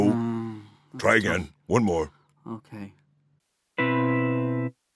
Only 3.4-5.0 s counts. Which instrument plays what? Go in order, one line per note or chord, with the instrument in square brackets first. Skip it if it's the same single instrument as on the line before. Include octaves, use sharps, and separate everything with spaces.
[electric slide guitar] B2 C4 E4 B4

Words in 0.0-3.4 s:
Mm, Try again. One more. Okay.